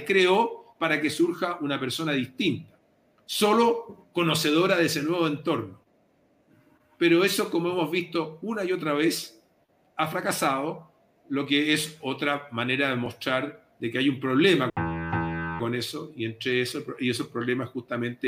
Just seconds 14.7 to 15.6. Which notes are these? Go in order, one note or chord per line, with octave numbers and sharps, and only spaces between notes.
E2
E2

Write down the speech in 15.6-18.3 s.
con eso, y entre eso, y esos problemas justamente